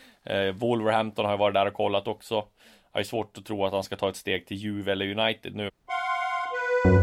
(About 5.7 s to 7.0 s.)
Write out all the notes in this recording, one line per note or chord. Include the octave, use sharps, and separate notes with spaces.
F5 F#5 C6
B4
F#2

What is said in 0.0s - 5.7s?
Eh, Wolverhampton har ju varit där och kollat också. Har svårt att tro att han ska ta ett steg till Juve eller United nu,